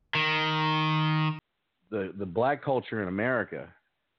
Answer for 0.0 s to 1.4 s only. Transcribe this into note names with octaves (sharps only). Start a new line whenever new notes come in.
D#3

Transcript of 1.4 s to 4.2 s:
the the black culture in America